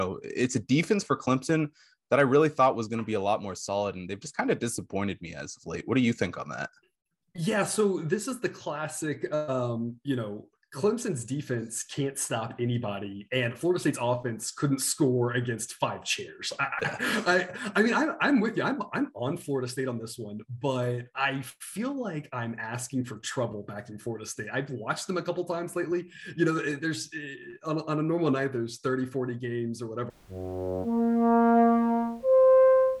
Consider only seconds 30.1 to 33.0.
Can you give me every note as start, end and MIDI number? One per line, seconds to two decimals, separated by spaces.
30.30 30.80 42
30.84 32.16 58
32.23 32.94 72